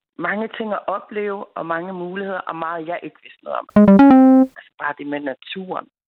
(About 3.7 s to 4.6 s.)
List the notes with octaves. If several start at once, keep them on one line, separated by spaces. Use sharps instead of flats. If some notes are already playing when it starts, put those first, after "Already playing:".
G#3
G3
C#4
C4